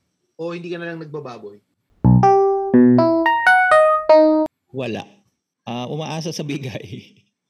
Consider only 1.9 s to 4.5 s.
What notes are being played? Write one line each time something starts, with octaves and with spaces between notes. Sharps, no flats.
B1
G4
B2
E4
A#5
F#5
D#5
D#4